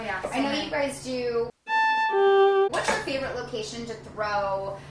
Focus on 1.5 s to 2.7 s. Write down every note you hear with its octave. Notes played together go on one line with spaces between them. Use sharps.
A5
G4